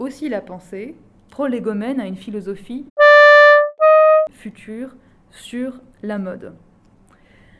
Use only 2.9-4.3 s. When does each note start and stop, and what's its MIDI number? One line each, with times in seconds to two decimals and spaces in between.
3.00 3.64 74
3.81 4.19 75